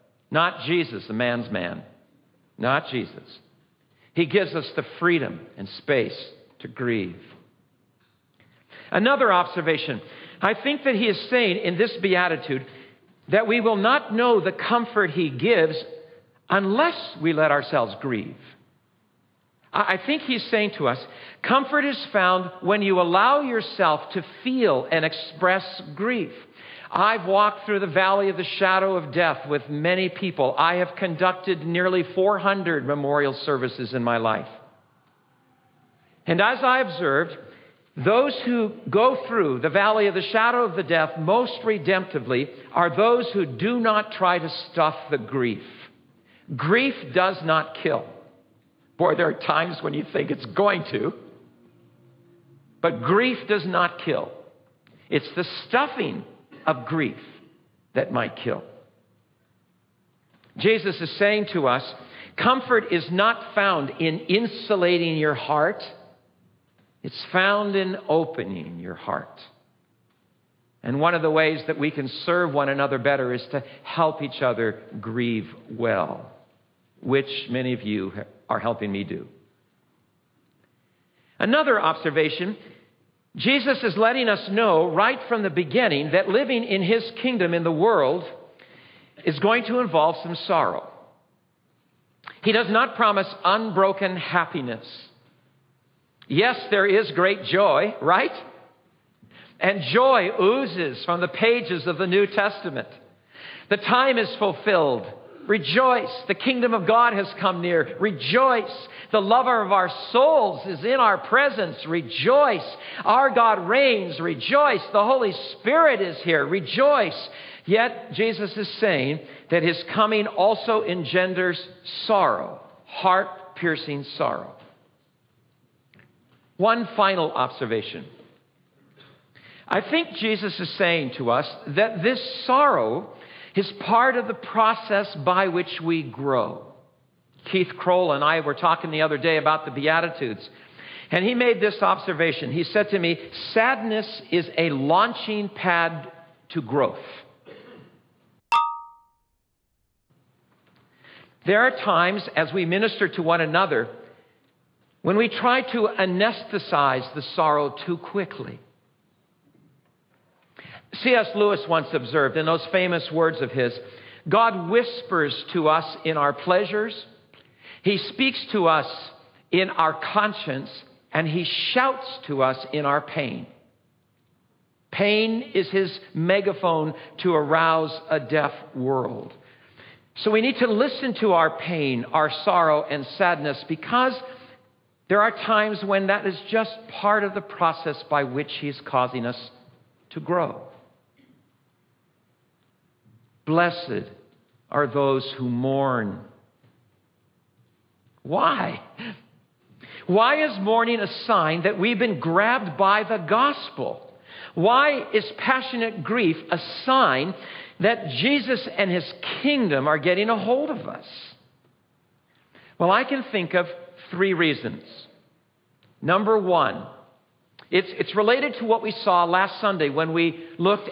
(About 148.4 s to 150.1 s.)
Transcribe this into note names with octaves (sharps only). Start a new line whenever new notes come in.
A#5 D6 D#6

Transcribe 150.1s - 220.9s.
There are times as we minister to one another when we try to anesthetize the sorrow too quickly. C.S. Lewis once observed in those famous words of his God whispers to us in our pleasures, He speaks to us in our conscience, and He shouts to us in our pain. Pain is His megaphone to arouse a deaf world. So we need to listen to our pain, our sorrow, and sadness because there are times when that is just part of the process by which He's causing us to grow. Blessed are those who mourn. Why? Why is mourning a sign that we've been grabbed by the gospel? Why is passionate grief a sign that Jesus and his kingdom are getting a hold of us? Well, I can think of three reasons. Number one, it's, it's related to what we saw last Sunday when we looked